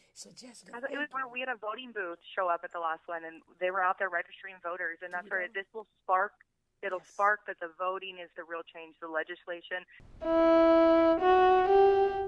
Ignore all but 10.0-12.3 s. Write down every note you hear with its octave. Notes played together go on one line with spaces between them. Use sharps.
E4
F#4
G4